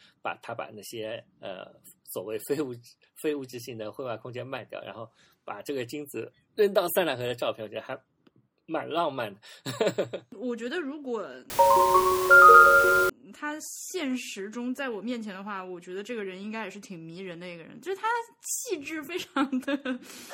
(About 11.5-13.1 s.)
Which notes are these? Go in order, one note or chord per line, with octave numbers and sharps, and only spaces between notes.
C#5 A#5
C6
F#4
F#4 C#6
F#4
C#5 F6
D#6
A#4
F6
C#5
F#4